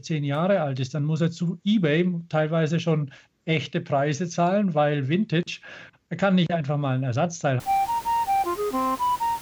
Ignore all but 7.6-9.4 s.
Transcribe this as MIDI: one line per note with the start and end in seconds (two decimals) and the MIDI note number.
7.66 7.85 79
7.87 7.98 82
8.04 8.22 82
8.26 8.44 79
8.44 8.56 65
8.57 8.71 68
8.72 8.94 60
8.98 9.14 83
9.20 9.33 82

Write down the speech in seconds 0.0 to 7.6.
zehn Jahre alt ist, dann muss er zu eBay teilweise schon echte Preise zahlen, weil Vintage, er kann nicht einfach mal ein Ersatzteil